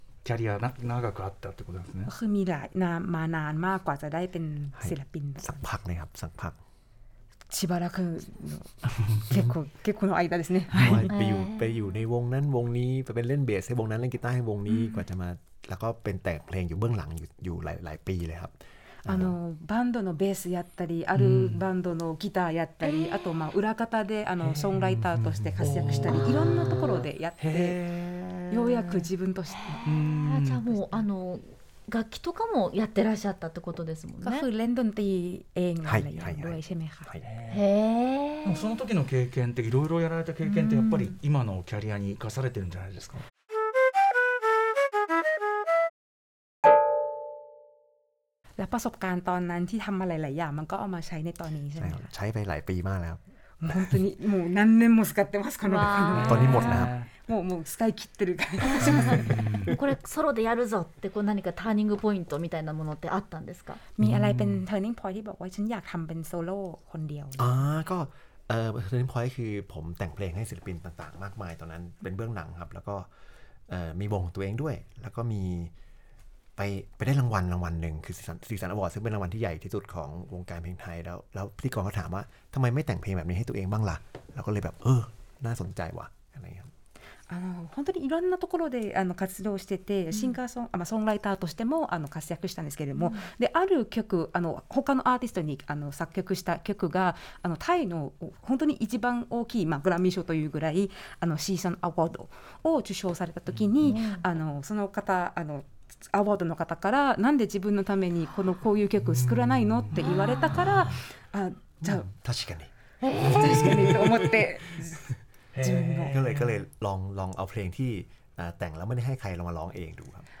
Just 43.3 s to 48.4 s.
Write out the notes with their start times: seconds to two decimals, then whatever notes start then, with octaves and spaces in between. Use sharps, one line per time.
43.51 A4
43.73 C5
43.94 G5
44.13 B4
44.41 A4
44.75 C#5
44.93 G#4
45.08 E4
45.23 D#5
45.39 G#4
45.66 E5
46.64 A4 A#4 C5 D5 G#5 A5